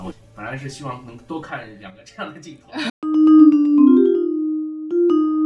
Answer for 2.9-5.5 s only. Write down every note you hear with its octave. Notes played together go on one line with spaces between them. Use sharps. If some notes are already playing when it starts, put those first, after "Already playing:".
D#4
D#4
D#4
D4
D4
D4
C4
F4
G4
F4
D#4
F4
D#4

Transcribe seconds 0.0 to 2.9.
我本来是希望能多看两个这样的镜头，